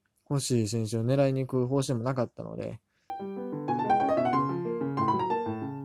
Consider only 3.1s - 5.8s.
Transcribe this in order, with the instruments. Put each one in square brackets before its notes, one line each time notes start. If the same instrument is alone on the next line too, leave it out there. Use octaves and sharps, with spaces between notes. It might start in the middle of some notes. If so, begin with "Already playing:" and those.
Already playing: [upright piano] G5
G3
B3
D3
B2 G#5
A5
G#3
G5
C#4 G5
D#5
B2 E5
F#5
C#3 C6
F3
A#3
C#3
A2 C6
B5
F#3
A#5
A#3 A5
A2
C#3